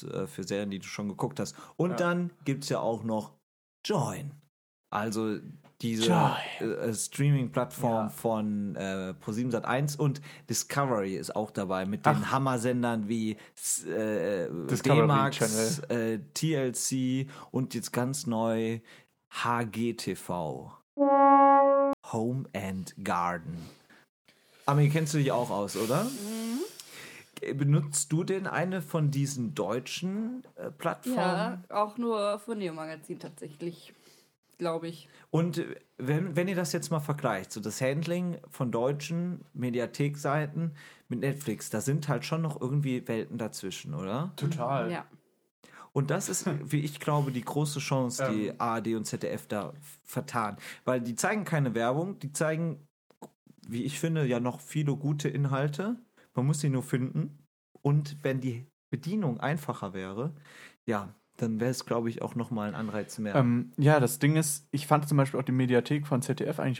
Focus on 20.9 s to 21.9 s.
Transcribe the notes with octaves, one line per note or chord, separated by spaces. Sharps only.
C#4